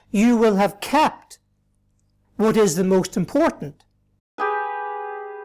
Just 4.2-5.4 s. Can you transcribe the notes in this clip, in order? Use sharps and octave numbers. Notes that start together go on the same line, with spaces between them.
G4 G#4 B4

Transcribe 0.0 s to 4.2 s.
you will have kept what is the most important.